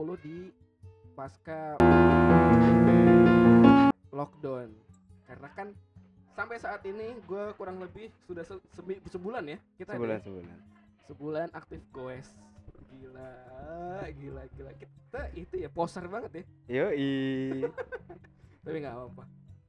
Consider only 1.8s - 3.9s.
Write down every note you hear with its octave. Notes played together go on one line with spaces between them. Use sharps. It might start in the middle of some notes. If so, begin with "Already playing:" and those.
Already playing: E2 E3 F4
F4
F4
E3
A#2
F3
F3
F4
F4
A#2
C#4